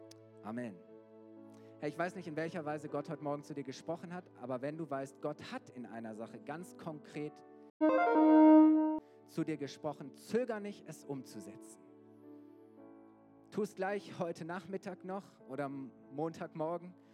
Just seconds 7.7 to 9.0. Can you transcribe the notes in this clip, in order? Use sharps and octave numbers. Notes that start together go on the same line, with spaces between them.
D#4
C5
F5
A#4
D#4